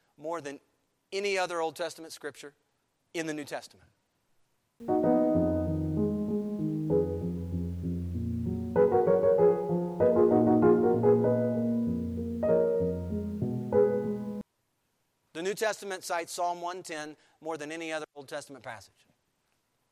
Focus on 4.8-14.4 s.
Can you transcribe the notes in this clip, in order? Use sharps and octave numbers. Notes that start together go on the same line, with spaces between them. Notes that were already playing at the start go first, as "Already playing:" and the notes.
Already playing: A#3
D#4 F#4
F3 B3 D#4
F2
D#3
G#3
G#3
D#3
F2 G#4 B4
F2
F2
F2
A#2
F#3
F#3 G#4 B4
F#4 A#4
F#3 A#4 C#5
A#4 C#5
F3 G#4 B4
F3
A#3 B4 D#5
F4 G#4
A#2 D#4 F#4
D#4 F#4
F3 F4 G#4
F#4 A#4
A#2
G#4 B4
A#2 B4 D#5
A#3
F2
A#3
D#5
F3 A#4 C#5
F2
G#3
B2
G#3 G#4 B4
G#3